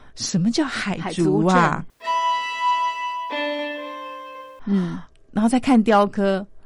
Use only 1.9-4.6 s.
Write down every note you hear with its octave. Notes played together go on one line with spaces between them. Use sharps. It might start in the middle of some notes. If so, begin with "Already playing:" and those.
E5 B5
D4
C5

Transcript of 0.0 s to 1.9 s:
什么叫海海竹啊？